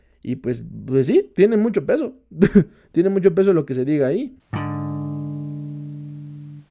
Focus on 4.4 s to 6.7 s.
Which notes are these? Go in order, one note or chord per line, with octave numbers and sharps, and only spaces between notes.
G#2 D3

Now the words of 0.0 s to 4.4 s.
y pues, pues sí, tiene mucho peso. tiene mucho peso lo que se diga ahí.